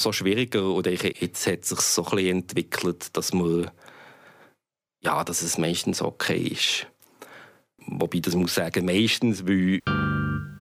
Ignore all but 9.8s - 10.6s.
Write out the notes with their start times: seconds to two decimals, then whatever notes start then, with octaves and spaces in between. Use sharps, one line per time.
9.87 D2 G2 D6 F6 G6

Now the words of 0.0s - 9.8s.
so schwieriger oder jetzt hat es sich so ein entwickelt, dass man ja, dass es meistens okay ist. Wobei, das muss ich sagen, meistens, weil